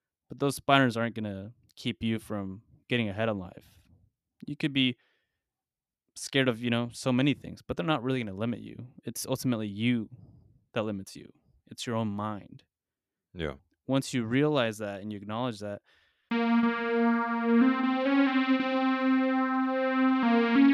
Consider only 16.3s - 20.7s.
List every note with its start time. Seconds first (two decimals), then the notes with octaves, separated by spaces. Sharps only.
16.31 A#3
16.63 A#3
17.61 C4
17.83 C4
18.05 C#4
18.27 C4
18.60 C4
20.23 A#3
20.56 C#4